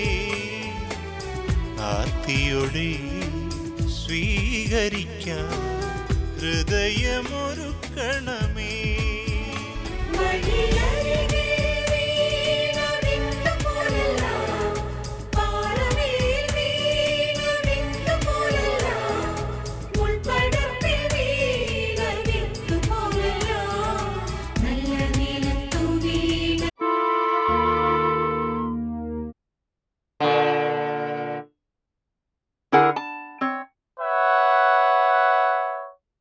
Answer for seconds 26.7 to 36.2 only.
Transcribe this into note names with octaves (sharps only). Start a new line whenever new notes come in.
E4 F4 A4 B5 C6 D6
D#2 A#3
A#2 D3
D3 E4 G#4 A#4 F#5
A5
C4 C#5
B4 C#5 E5 F#5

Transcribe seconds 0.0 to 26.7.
ആർത്തിയോടെ സ്വീകരിക്കാൻ ഹൃദയമൊരുക്കണമേ വഴിയരിക